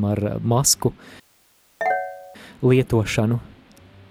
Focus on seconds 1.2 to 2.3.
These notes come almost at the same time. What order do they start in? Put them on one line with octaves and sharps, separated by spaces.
E5 F#5 C#5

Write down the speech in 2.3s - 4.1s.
lietošanu?